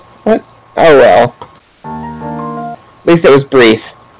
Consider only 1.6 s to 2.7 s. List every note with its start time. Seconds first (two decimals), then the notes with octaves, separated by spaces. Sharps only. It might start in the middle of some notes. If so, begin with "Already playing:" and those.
1.84 D#2 A5
2.03 A#5
2.20 D#3 A#3 D4 A5
2.39 C6
2.57 F5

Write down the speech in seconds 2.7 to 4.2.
At least it was brief.